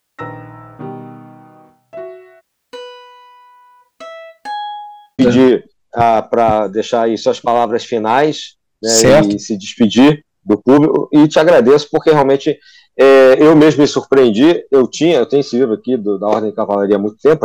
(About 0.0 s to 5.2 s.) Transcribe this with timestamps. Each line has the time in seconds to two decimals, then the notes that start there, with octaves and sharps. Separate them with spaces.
0.19 A#1 D#3 B4 A#5 E6 A#6
0.79 B2 D#3 G3
1.93 F#4 E5
2.73 B4
4.00 E5
4.45 G#5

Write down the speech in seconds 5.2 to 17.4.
te pedir ah, para deixar aí suas palavras finais, né, e se despedir do público. E te agradeço porque realmente é, eu mesmo me surpreendi. Eu tinha, eu tenho esse livro aqui do, da Ordem de Cavalaria há muito tempo.